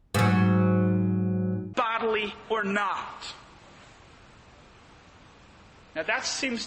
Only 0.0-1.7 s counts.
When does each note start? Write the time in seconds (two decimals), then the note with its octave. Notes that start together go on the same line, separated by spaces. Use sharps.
0.14 G#2 F#3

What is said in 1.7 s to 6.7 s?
bodily or not? Now that seems